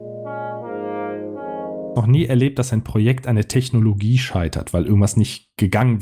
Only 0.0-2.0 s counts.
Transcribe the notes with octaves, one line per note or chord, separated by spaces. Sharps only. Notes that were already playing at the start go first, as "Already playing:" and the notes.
Already playing: A#2 G#3
C#4
G#2 F3 G#3 A#3
F2 D#3 G#3 C#4